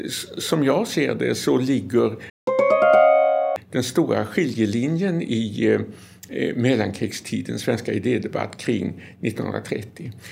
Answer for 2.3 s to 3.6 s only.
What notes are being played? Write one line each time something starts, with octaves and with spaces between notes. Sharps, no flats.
C5
C#5
D#5
F5
F#5